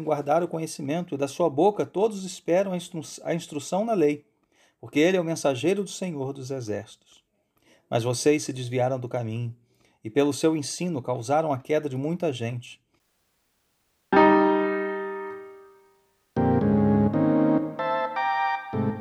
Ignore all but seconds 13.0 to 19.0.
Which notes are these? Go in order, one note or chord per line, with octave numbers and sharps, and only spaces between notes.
G3 D#4
F2 A#2 D3 A#3 C4 G4
D2 G#2 G#3 C#4
D#3 A#3 C4 C#4 D#4
C5 E5 A5
G5 A#5 D6
G#2 C3 A3